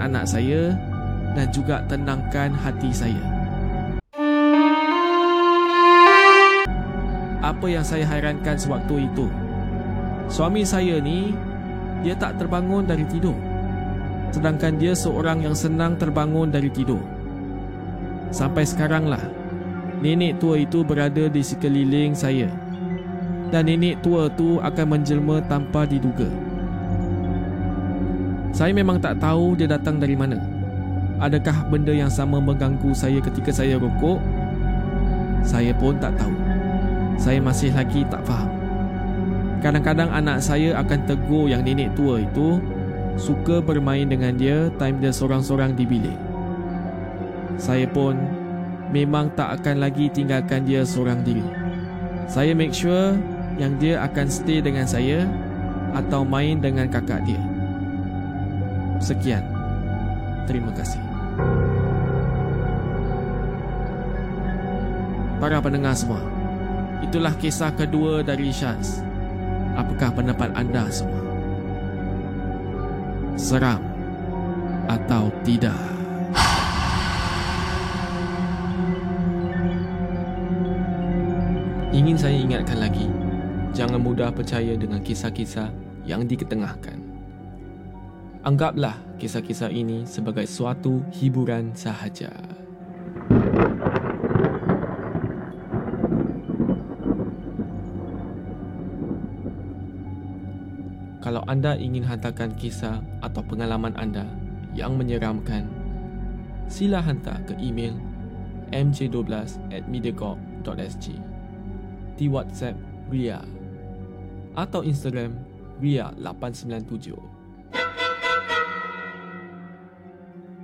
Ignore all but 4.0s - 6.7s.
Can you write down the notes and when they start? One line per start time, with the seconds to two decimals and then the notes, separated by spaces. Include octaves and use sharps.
4.15 D4
4.53 D#4
4.91 F4
5.67 F4
6.06 G4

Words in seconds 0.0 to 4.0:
anak saya dan juga tenangkan hati saya.